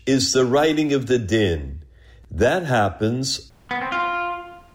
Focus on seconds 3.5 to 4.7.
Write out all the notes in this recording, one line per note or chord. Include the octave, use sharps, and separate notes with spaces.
B3
C4
F4